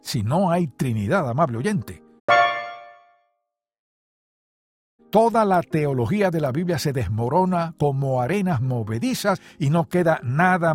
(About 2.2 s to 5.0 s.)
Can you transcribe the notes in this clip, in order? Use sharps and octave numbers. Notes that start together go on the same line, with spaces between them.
D5 F5 C#6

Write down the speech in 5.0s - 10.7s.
Toda la teología de la Biblia se desmorona como arenas movedizas y no queda nada